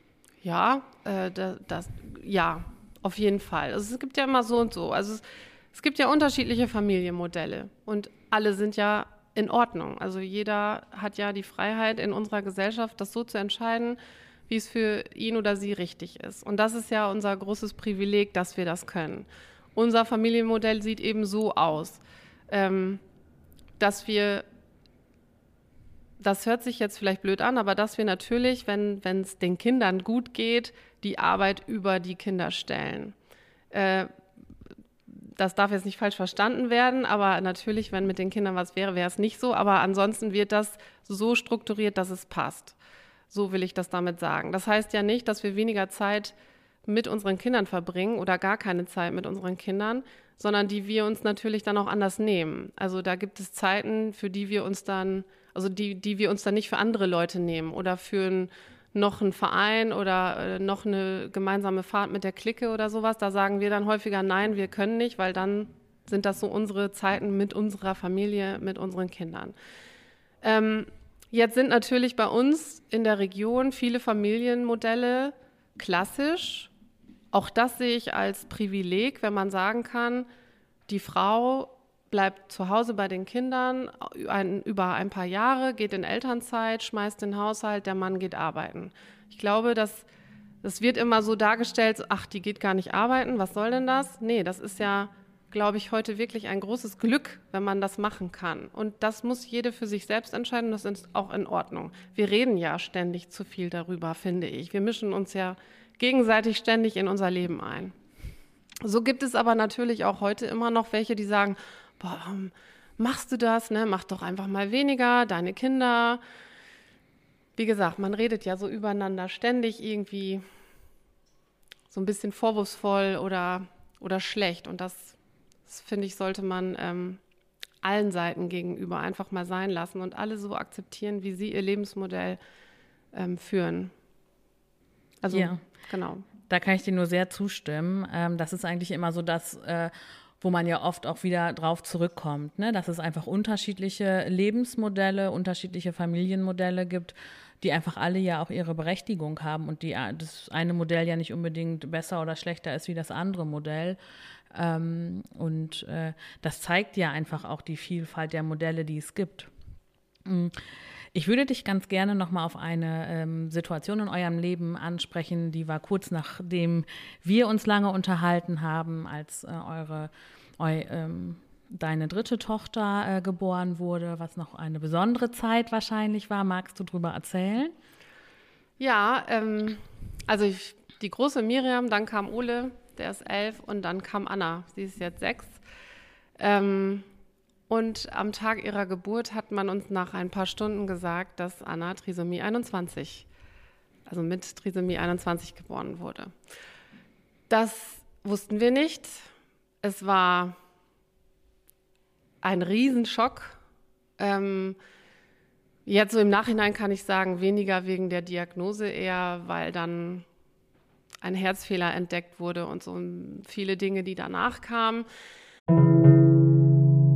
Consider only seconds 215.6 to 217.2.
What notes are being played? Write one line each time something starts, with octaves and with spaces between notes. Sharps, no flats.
E3
C#3
C#3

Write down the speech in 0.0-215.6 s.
Ja, äh, das, das, ja, auf jeden Fall. Also es gibt ja immer so und so. Also es, es gibt ja unterschiedliche Familienmodelle und alle sind ja in Ordnung. Also jeder hat ja die Freiheit in unserer Gesellschaft, das so zu entscheiden, wie es für ihn oder sie richtig ist. Und das ist ja unser großes Privileg, dass wir das können. Unser Familienmodell sieht eben so aus, ähm, dass wir das hört sich jetzt vielleicht blöd an, aber dass wir natürlich, wenn es den Kindern gut geht, die Arbeit über die Kinder stellen. Das darf jetzt nicht falsch verstanden werden, aber natürlich, wenn mit den Kindern was wäre, wäre es nicht so. Aber ansonsten wird das so strukturiert, dass es passt. So will ich das damit sagen. Das heißt ja nicht, dass wir weniger Zeit mit unseren Kindern verbringen oder gar keine Zeit mit unseren Kindern, sondern die wir uns natürlich dann auch anders nehmen. Also da gibt es Zeiten, für die wir uns dann, also die, die wir uns dann nicht für andere Leute nehmen oder für ein, noch einen Verein oder äh, noch eine gemeinsame Fahrt mit der Clique oder sowas. Da sagen wir dann häufiger nein, wir können nicht, weil dann sind das so unsere Zeiten mit unserer Familie, mit unseren Kindern. Ähm, jetzt sind natürlich bei uns in der Region viele Familienmodelle klassisch auch das sehe ich als Privileg, wenn man sagen kann, die Frau bleibt zu Hause bei den Kindern ein, über ein paar Jahre, geht in Elternzeit, schmeißt den Haushalt, der Mann geht arbeiten. Ich glaube, dass das wird immer so dargestellt, ach, die geht gar nicht arbeiten, was soll denn das? Nee, das ist ja, glaube ich, heute wirklich ein großes Glück, wenn man das machen kann. Und das muss jede für sich selbst entscheiden, das ist auch in Ordnung. Wir reden ja ständig zu viel darüber, finde ich. Wir mischen uns ja gegenseitig ständig in unser Leben ein. So gibt es aber natürlich auch heute immer noch welche, die sagen, boah, warum machst du das? Ne? Mach doch einfach mal weniger, deine Kinder. Wie gesagt, man redet ja so übereinander ständig irgendwie so ein bisschen vorwurfsvoll oder, oder schlecht. Und das, das finde ich, sollte man ähm, allen Seiten gegenüber einfach mal sein lassen und alle so akzeptieren, wie sie ihr Lebensmodell ähm, führen. Also ja. genau. Da kann ich dir nur sehr zustimmen. Ähm, das ist eigentlich immer so das, äh, wo man ja oft auch wieder drauf zurückkommt, ne? dass es einfach unterschiedliche Lebensmodelle, unterschiedliche Familienmodelle gibt, die einfach alle ja auch ihre Berechtigung haben und die das eine Modell ja nicht unbedingt besser oder schlechter ist wie das andere Modell. Ähm, und äh, das zeigt ja einfach auch die Vielfalt der Modelle, die es gibt. Mhm. Ich würde dich ganz gerne nochmal auf eine ähm, Situation in eurem Leben ansprechen, die war kurz nachdem wir uns lange unterhalten haben, als äh, eure, eu, ähm, deine dritte Tochter äh, geboren wurde, was noch eine besondere Zeit wahrscheinlich war. Magst du darüber erzählen? Ja, ähm, also ich, die große Miriam, dann kam Ole, der ist elf, und dann kam Anna, sie ist jetzt sechs. Ähm, und am Tag ihrer Geburt hat man uns nach ein paar Stunden gesagt, dass Anna Trisomie 21, also mit Trisomie 21 geboren wurde. Das wussten wir nicht. Es war ein Riesenschock. Ähm, jetzt so im Nachhinein kann ich sagen, weniger wegen der Diagnose, eher weil dann ein Herzfehler entdeckt wurde und so viele Dinge, die danach kamen.